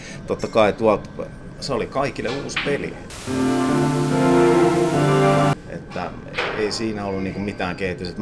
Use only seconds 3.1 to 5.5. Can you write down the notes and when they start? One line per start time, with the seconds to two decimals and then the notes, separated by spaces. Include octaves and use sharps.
3.27 C3 A3 D4 F4
3.69 D3
4.10 F3 C4 F4 A#4 E5
4.52 E3
4.94 D3 G3 C4 G4 D5 F5
5.36 D3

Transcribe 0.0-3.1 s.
totta kai tuolta, se oli kaikille uusi peli.